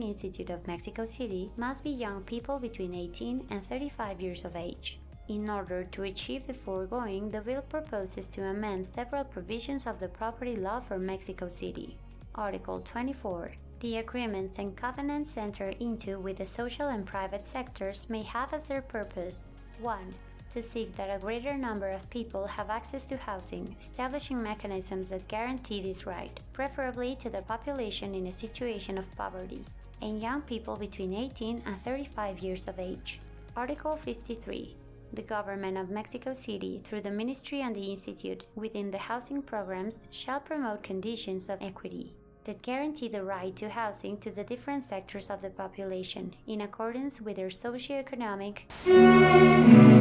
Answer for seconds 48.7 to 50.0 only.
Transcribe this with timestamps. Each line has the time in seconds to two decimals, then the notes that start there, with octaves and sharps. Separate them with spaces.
48.87 D#2 F#4
49.63 B2 D3 A3 B3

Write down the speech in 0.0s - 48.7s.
Institute of Mexico City must be young people between 18 and 35 years of age. In order to achieve the foregoing, the bill proposes to amend several provisions of the property law for Mexico City. Article 24 the agreements and covenants entered into with the social and private sectors may have as their purpose 1 to seek that a greater number of people have access to housing, establishing mechanisms that guarantee this right, preferably to the population in a situation of poverty, and young people between 18 and 35 years of age. Article 53 the government of Mexico City, through the Ministry and the Institute within the housing programs, shall promote conditions of equity, that guarantee the right to housing to the different sectors of the population in accordance with their socioeconomic,